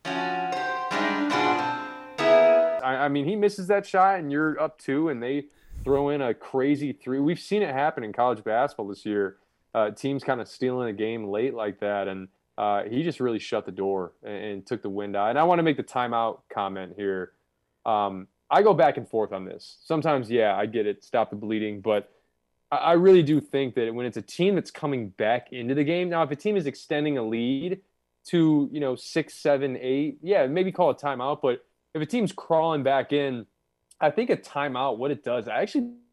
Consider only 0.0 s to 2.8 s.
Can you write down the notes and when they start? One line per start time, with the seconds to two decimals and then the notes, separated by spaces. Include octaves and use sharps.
0.05 F3 C#4 F#4
0.52 G4 C5
0.91 G3 G#3 D4 D#4
1.30 G#2 B2 D4 F4 F#4 G#4
1.59 C4
2.18 A#3 B3 E4 G#4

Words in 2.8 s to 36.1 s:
I, I, mean, he misses that shot, and you're up two, and they throw in a crazy three. We've seen it happen in college basketball this year. Uh, teams kind of stealing a game late like that, and uh, he just really shut the door and, and, took the wind out. And I want to make the timeout comment here. Um, I go back and forth on this. Sometimes, yeah, I get it, stop the bleeding, but I really do think that when it's a team that's coming back into the game, now if a team is extending a lead to you know six, seven, eight, yeah, maybe call a timeout. But if a team's crawling back in, I think a timeout, what it does, I actually